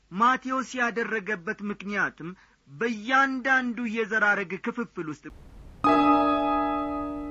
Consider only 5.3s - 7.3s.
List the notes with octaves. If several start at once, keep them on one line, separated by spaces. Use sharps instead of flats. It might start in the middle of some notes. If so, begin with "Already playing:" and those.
D4 A#4 E5 G#5 D#6